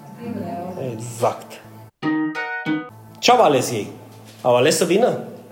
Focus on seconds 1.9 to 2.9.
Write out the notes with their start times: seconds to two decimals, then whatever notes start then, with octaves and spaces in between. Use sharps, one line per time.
2.03 D#3 D#4
2.35 A#4 D#5 F#5
2.66 D#3 B3